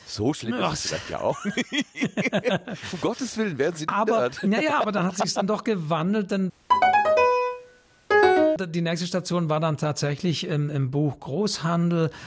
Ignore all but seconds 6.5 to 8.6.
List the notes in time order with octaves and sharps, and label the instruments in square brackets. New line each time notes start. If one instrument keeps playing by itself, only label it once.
[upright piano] B5
F#5
G#5
D#5
B4
G#4
F#4
D#4